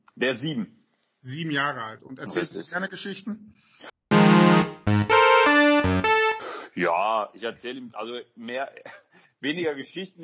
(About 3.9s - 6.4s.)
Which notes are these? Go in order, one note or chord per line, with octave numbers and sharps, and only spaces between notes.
D#3 F3 G#3
G#2
A4 A#4 C5
D4 D5 A5
F#2
A4 A5